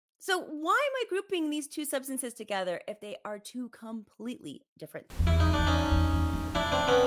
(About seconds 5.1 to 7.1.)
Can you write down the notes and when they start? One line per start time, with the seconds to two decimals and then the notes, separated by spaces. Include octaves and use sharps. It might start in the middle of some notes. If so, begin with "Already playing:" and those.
5.19 F2
5.26 E2 E4
5.40 D#4
5.53 E2 D4
5.67 C#4 D#4
5.91 E2
6.13 E2
6.33 E2
6.55 E2 D4 E4
6.72 C4 D4
6.88 B3 C#4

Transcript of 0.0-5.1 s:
So, why am I grouping these two substances together if they are two completely different